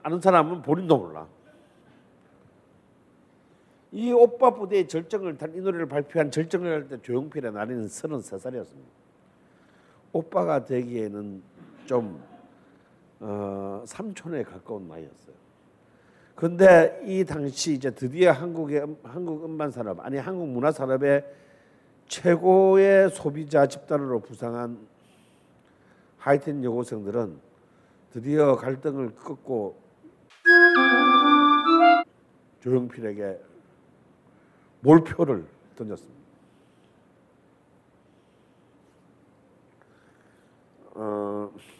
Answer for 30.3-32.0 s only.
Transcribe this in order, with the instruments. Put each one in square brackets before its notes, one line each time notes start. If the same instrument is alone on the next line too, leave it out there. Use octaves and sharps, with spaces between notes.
[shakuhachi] F4 [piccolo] G#6
[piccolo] G#6
[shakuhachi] C4 [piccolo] D6
[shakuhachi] B3
D4
C4
D4
[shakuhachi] E4 [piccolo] E6
[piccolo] F5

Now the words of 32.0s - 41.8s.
조용필에게 몰표를 던졌습니다. 어,